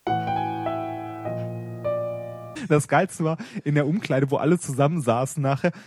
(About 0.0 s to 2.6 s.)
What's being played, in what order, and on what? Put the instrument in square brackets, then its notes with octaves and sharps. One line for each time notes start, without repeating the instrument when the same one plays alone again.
[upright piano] A2 E3 F#5
G5
G#5
E5
A#2 F3 D#5
D5